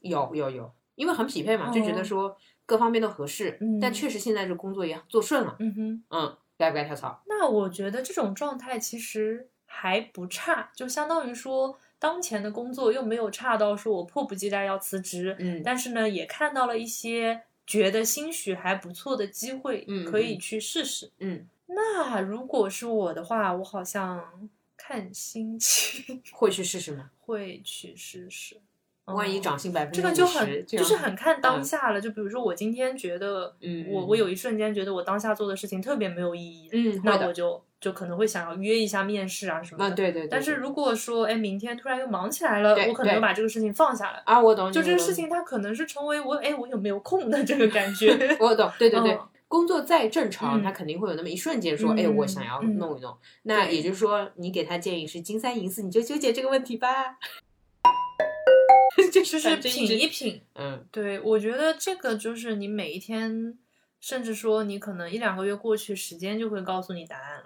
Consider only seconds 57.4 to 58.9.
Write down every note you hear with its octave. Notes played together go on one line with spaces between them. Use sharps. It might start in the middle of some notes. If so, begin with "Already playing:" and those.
B5
D#5
C5
G5